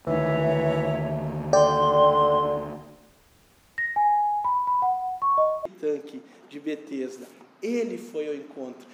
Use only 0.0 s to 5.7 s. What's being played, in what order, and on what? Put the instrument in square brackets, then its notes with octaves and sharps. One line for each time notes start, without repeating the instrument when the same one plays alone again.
[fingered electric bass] D2 D#3 [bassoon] E3 [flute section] C#5 E5
[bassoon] D3 [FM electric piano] D5 G5 [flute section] C6
[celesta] A#6
G#5
B5
B5
F#5
C#6
D#5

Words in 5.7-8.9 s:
tanque de Betesda. Ele foi ao encontro.